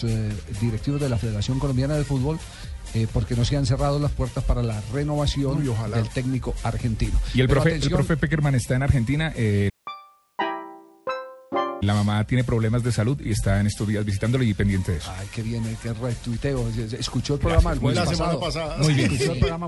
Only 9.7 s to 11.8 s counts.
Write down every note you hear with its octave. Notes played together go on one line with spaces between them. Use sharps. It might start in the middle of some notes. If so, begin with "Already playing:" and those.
D6
E4 G4 G5 G#5 A#5 B5
C5 E6
C#4 F4 G4 D5 C6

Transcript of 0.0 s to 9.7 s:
eh, directivos de la Federación Colombiana de Fútbol. Eh, porque no se han cerrado las puertas para la renovación del técnico argentino. Y el Pero profe, el atención, profe Peckerman está en Argentina, eh,